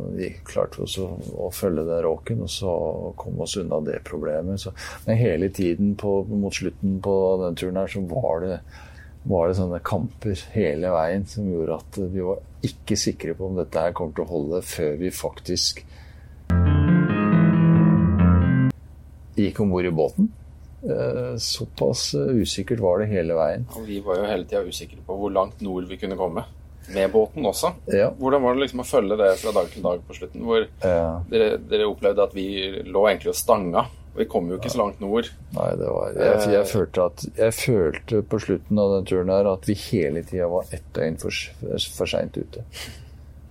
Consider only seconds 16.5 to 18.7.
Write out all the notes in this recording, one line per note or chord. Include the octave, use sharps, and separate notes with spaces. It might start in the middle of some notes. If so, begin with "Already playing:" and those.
Already playing: F2 A3
D3
F3
G#2 G#3
E3
E3
G#2
F2
F2
C3